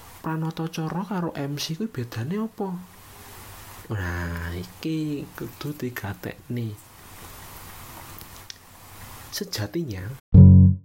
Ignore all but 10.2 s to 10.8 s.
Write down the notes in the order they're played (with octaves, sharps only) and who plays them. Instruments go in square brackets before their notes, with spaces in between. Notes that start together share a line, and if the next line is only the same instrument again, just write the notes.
[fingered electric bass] F#2 C#3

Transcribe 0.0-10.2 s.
pranatacara karo MC kuwi bedane apa? Nah, iki kudu digatekni. Sejatinya,